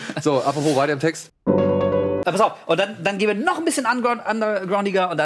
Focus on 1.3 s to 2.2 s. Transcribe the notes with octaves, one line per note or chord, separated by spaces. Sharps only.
G1 G2 F#3 B4
C#5
B4
C#5
B4
C#5